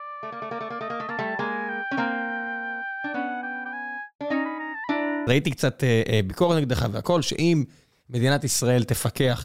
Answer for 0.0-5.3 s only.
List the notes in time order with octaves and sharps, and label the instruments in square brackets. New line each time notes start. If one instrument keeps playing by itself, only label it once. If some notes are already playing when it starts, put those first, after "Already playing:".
Already playing: [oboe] D5
[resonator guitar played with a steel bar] A3
A#3
A3
A#3
A3
A#3
[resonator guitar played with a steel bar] A3 [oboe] D#5
[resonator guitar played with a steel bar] A#3
A3
[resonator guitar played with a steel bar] A#3 [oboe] A5
[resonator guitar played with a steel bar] G3 A3
[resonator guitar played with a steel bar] G#3 A#3 [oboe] G#5
[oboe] G5
[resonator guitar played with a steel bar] C#4
A#3 C4
D4
[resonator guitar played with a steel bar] B3 C#4 [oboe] F#5
[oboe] G5
G5
G#5
[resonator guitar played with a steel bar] D4
[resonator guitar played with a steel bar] C#4 D#4 [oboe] A#5
[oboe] B5
A#5
A5
B5
[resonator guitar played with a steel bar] D4 E4 [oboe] A#5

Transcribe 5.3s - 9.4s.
ראיתי קצת אה, אה, ביקורת נגדך והכל, שאם מדינת ישראל תפקח